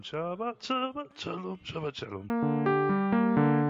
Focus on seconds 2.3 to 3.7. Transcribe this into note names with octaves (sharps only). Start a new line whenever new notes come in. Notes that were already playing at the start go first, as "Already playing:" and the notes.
Already playing: A#3
D3
G4
G3
A#3
D3